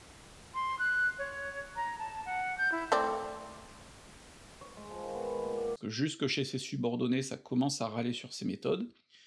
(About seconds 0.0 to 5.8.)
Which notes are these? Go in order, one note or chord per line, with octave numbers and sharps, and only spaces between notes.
C6
F#6
C#5
A#5
A5
F#5
G6
E4
A3 C4 D5
C#5
G#3
F3
D#3
B3
A#2
D5